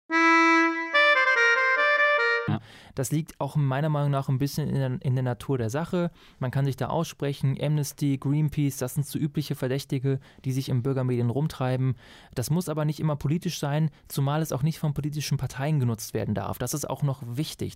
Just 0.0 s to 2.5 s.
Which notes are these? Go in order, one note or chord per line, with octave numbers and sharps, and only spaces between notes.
E4
D5
C5
C5
A#4
C5
D5
D5
A#4